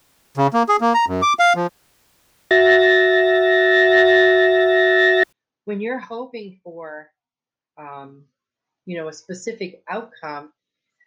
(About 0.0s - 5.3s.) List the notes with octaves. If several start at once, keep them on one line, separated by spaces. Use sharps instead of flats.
C#3
A#3
G#4
A#3
A#5
F#2
D6
F5
F3
F#4 E5 A6 A#6